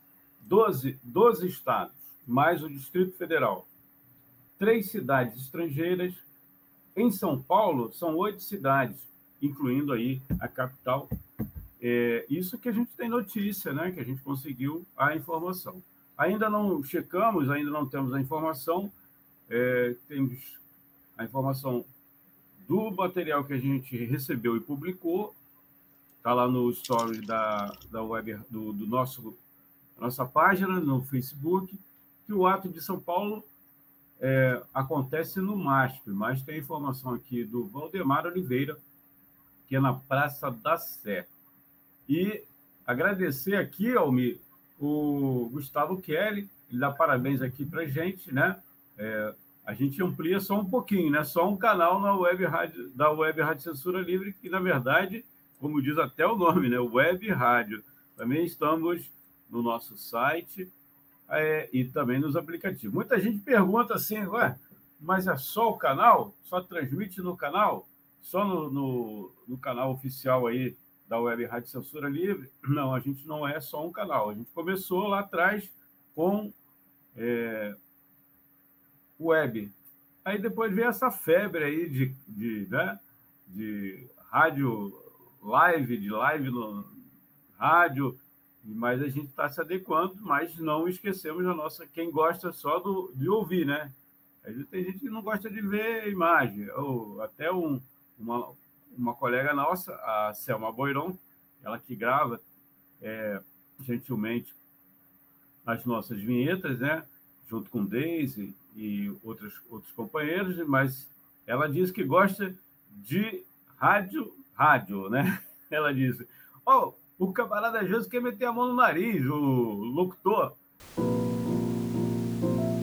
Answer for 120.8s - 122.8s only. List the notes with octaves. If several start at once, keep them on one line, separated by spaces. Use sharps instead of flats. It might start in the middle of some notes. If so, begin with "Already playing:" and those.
C2 A#2 F3 B4
C2 A#2 F3
C2 A#2 F3
C2 A#2 F3 C5
E5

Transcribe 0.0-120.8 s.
12, 12 estados, mais o Distrito Federal, três cidades estrangeiras. Em São Paulo, são oito cidades, incluindo aí a capital. É, isso que a gente tem notícia, né? Que a gente conseguiu a informação. Ainda não checamos, ainda não temos a informação. É, temos a informação do material que a gente recebeu e publicou. Está lá no story da, da web, do, do nosso nossa página no Facebook, que o ato de São Paulo é, acontece no MASP, mas tem informação aqui do Valdemar Oliveira, que é na Praça da Sé. E agradecer aqui, Almir, o Gustavo Kelly, ele dá parabéns aqui para gente, né? É, a gente amplia só um pouquinho, né? Só um canal na web rádio, da Web Rádio Censura Livre, que, na verdade, como diz até o nome, né? Web Rádio. Também estamos no nosso site é, e também nos aplicativos. Muita gente pergunta assim, ué, mas é só o canal? Só transmite no canal? Só no, no, no canal oficial aí da Web Rádio Censura Livre? Não, a gente não é só um canal. A gente começou lá atrás com é, web. Aí depois veio essa febre aí de, de, né, de rádio live, de live no rádio, mas a gente está se adequando, mas não esquecemos a nossa, quem gosta só do, de ouvir, né? Tem gente que não gosta de ver imagem, ou até um, uma, uma colega nossa, a Selma Boiron, ela que grava é, gentilmente as nossas vinhetas, né? junto com Daisy e outros, outros companheiros, mas ela diz que gosta de rádio, rádio, né? Ela diz, oh, o camarada Jesus quer meter a mão no nariz, o locutor,